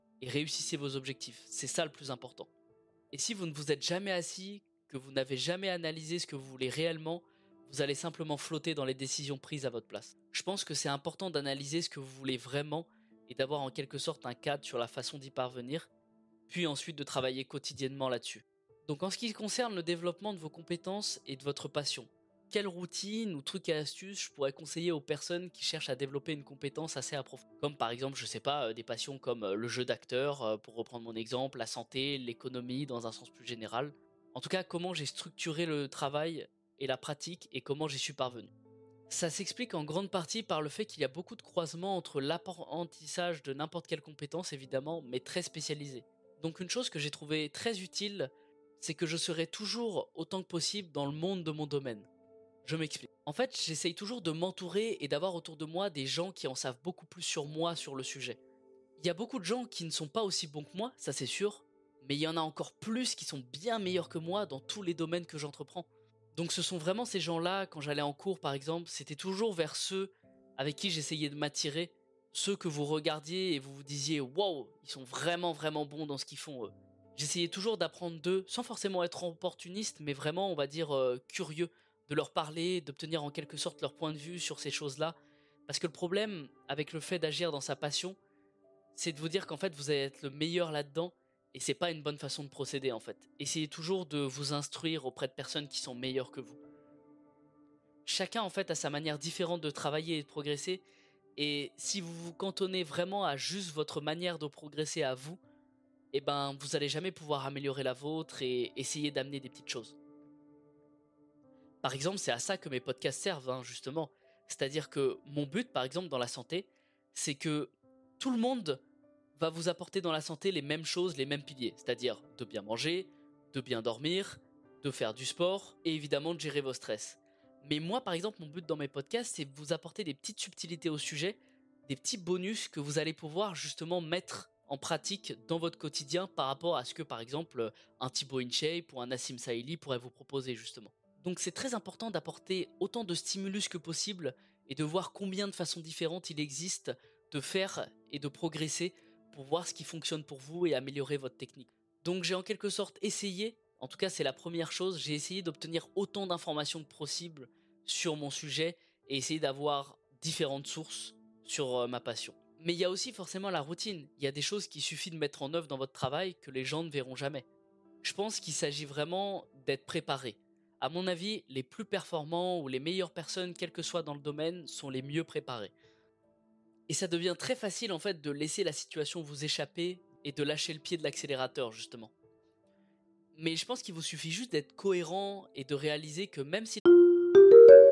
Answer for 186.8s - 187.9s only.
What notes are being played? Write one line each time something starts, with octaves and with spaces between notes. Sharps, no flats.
F4
G4
A#4
C#5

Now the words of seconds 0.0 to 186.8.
et réussissez vos objectifs. C'est ça le plus important. Et si vous ne vous êtes jamais assis, que vous n'avez jamais analysé ce que vous voulez réellement, vous allez simplement flotter dans les décisions prises à votre place. Je pense que c'est important d'analyser ce que vous voulez vraiment et d'avoir en quelque sorte un cadre sur la façon d'y parvenir, puis ensuite de travailler quotidiennement là-dessus. Donc en ce qui concerne le développement de vos compétences et de votre passion, quelle routine ou trucs et astuces je pourrais conseiller aux personnes qui cherchent à développer une compétence assez approfondie? Comme par exemple, je sais pas, euh, des passions comme euh, le jeu d'acteur, euh, pour reprendre mon exemple, la santé, l'économie dans un sens plus général. En tout cas, comment j'ai structuré le travail et la pratique et comment j'y suis parvenu. Ça s'explique en grande partie par le fait qu'il y a beaucoup de croisements entre l'apprentissage de n'importe quelle compétence évidemment, mais très spécialisée. Donc une chose que j'ai trouvé très utile, c'est que je serai toujours autant que possible dans le monde de mon domaine. Je m'explique. En fait, j'essaye toujours de m'entourer et d'avoir autour de moi des gens qui en savent beaucoup plus sur moi sur le sujet. Il y a beaucoup de gens qui ne sont pas aussi bons que moi, ça c'est sûr, mais il y en a encore plus qui sont bien meilleurs que moi dans tous les domaines que j'entreprends. Donc ce sont vraiment ces gens-là, quand j'allais en cours par exemple, c'était toujours vers ceux avec qui j'essayais de m'attirer, ceux que vous regardiez et vous vous disiez waouh, ils sont vraiment vraiment bons dans ce qu'ils font eux. J'essayais toujours d'apprendre d'eux, sans forcément être opportuniste, mais vraiment on va dire euh, curieux, de leur parler, d'obtenir en quelque sorte leur point de vue sur ces choses-là. Parce que le problème avec le fait d'agir dans sa passion, c'est de vous dire qu'en fait vous allez être le meilleur là-dedans et c'est pas une bonne façon de procéder en fait. Essayez toujours de vous instruire auprès de personnes qui sont meilleures que vous. Chacun en fait a sa manière différente de travailler et de progresser. Et si vous vous cantonnez vraiment à juste votre manière de progresser à vous, eh ben vous allez jamais pouvoir améliorer la vôtre et essayer d'amener des petites choses. Par exemple, c'est à ça que mes podcasts servent, hein, justement. C'est-à-dire que mon but, par exemple, dans la santé, c'est que tout le monde va vous apporter dans la santé les mêmes choses, les mêmes piliers, c'est-à-dire de bien manger, de bien dormir, de faire du sport et évidemment de gérer vos stress. Mais moi, par exemple, mon but dans mes podcasts, c'est de vous apporter des petites subtilités au sujet, des petits bonus que vous allez pouvoir justement mettre en pratique dans votre quotidien par rapport à ce que, par exemple, un Thibaut InShape ou un Nassim Saïli pourrait vous proposer justement. Donc c'est très important d'apporter autant de stimulus que possible et de voir combien de façons différentes il existe de faire et de progresser pour voir ce qui fonctionne pour vous et améliorer votre technique. Donc j'ai en quelque sorte essayé, en tout cas c'est la première chose, j'ai essayé d'obtenir autant d'informations que possible sur mon sujet et essayer d'avoir différentes sources sur euh, ma passion. Mais il y a aussi forcément la routine, il y a des choses qu'il suffit de mettre en œuvre dans votre travail que les gens ne verront jamais. Je pense qu'il s'agit vraiment d'être préparé. À mon avis, les plus performants ou les meilleures personnes, quel que soit dans le domaine, sont les mieux préparés. Et ça devient très facile en fait de laisser la situation vous échapper et de lâcher le pied de l'accélérateur justement. Mais je pense qu'il vous suffit juste d'être cohérent et de réaliser que même si